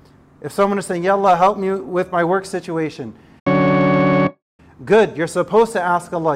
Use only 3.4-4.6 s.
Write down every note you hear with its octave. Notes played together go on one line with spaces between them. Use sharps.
D3 F#3 C#4 C#5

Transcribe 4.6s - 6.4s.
good. You're supposed to ask Allah.